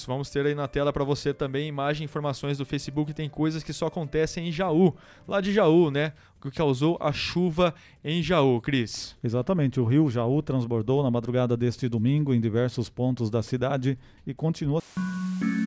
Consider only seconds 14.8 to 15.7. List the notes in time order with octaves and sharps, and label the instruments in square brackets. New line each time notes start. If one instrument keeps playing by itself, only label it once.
[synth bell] F#3
A3 C#4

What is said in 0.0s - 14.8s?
Vamos ter aí na tela para você também imagem e informações do Facebook. Tem coisas que só acontecem em Jaú, lá de Jaú, né? O que causou a chuva em Jaú, Cris. Exatamente. O rio Jaú transbordou na madrugada deste domingo em diversos pontos da cidade e continua